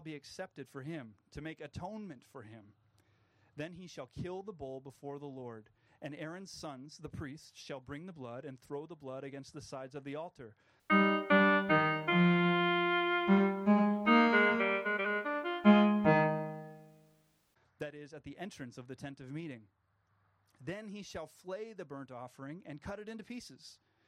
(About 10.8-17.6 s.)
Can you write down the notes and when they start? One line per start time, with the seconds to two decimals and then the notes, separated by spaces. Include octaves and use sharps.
10.90 G3 D#4
11.30 G3 D4
11.69 D#3 D#4
12.09 F3 F4
13.27 G3
13.66 G#3
14.07 A#3 D#4
14.33 G#3
14.60 G3
14.85 G#3
14.99 G3
15.05 G#3
15.25 D4
15.44 F4
15.65 G#3 F4
16.04 D#3